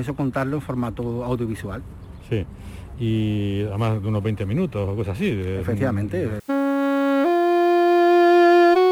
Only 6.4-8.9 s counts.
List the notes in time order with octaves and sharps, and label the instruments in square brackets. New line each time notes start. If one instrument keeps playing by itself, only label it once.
[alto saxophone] C#4
F4
F#4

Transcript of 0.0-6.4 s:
eso contarlo en formato audiovisual. Sí y además de unos 20 minutos o cosas así. Efectivamente,